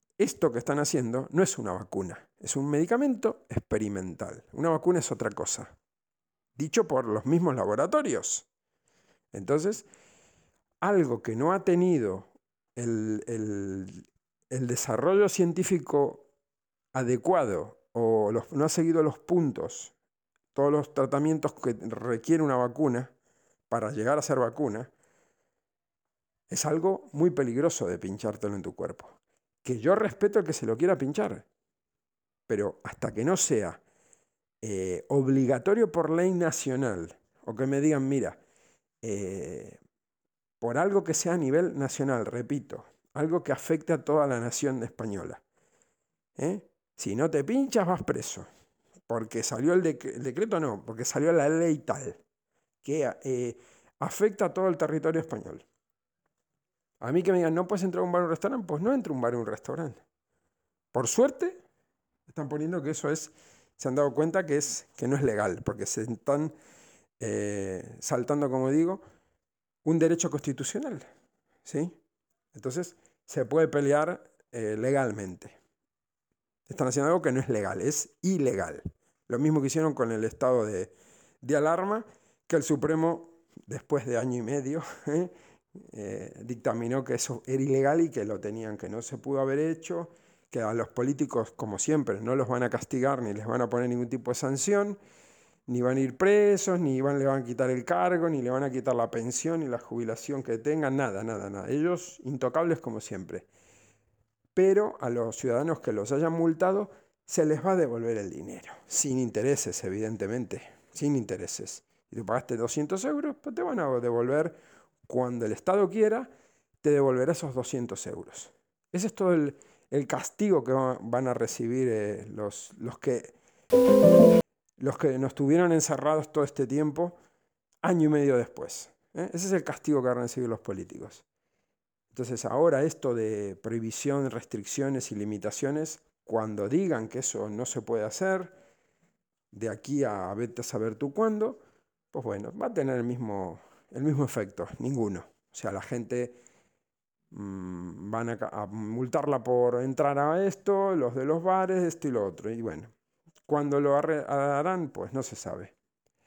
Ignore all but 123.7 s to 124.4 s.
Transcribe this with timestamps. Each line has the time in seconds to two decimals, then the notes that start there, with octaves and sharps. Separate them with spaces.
123.72 C4 B4
123.88 G#3 C5
124.02 F3 D5
124.12 C5
124.19 A3 B4